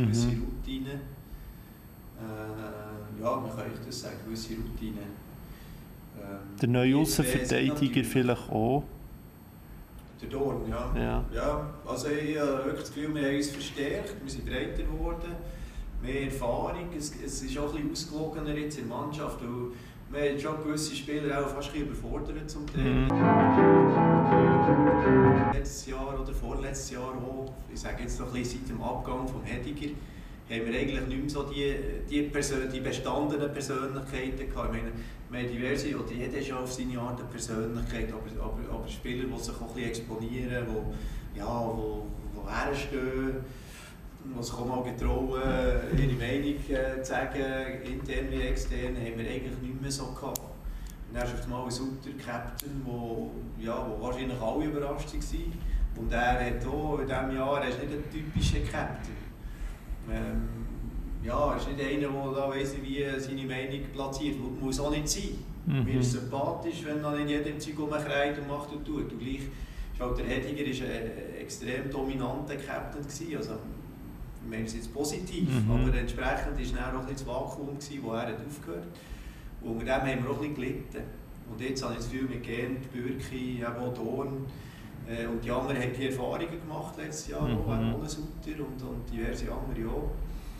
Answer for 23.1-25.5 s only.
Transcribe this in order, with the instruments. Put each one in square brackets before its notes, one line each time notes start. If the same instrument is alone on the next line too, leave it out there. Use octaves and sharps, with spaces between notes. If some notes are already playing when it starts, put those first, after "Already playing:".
Already playing: [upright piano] A1
G2 F3 A3
F2
E3 G3 D4 G4
F1
E2 E3 A3
E1
E2 C3 G3
E1
D2 D3
D2
C3 G3
A#1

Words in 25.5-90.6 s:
letztes Jahr oder vorletztes Jahr auch. Ich sage jetzt noch ein bisschen seit dem Abgang von Hediger haben wir eigentlich nicht mehr so die, die, Persön die bestandenen Persönlichkeiten gehabt. Ich meine, wir haben diverse, oder jeder ist ja auf seine Art eine Persönlichkeit, aber, aber, aber Spieler, die sich auch ein bisschen exponieren, die, ja, wo, wo herstehen die sich auch mal getrauen, ihre Meinung äh, zu sagen, intern wie extern, haben wir eigentlich nicht mehr so gehabt. Und dann ist auf einmal ein Sutter-Captain, wo, ja, wo wahrscheinlich alle überrascht waren. Und er hat auch in diesem Jahr, er ist nicht ein typischer Captain. Ähm, ja, er ist nicht einer, der da weiss, wie seine Meinung platziert. Muss auch nicht sein. Mhm. Mir ist sympathisch, wenn dann nicht jeder im Zeug rumkreit und macht und tut. Und gleich ist halt der Hediger ist ein extrem dominanter Captain gewesen. Also, ich meine es jetzt positiv, mhm. aber entsprechend war dann auch ein das Vakuum, gewesen, wo er hat aufgehört hat. Und unter dem haben wir auch ein bisschen gelitten. Und jetzt habe ich das Gefühl, mit Gent, Bürki, auch Dorn, äh, und die anderen haben die Erfahrungen gemacht letztes Jahr, mhm. auch Sutter und, und diverse andere auch.